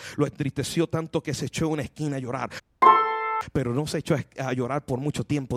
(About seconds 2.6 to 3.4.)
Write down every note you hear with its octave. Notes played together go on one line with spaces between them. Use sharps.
A4 C6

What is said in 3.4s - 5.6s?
Pero no se echó a llorar por mucho tiempo.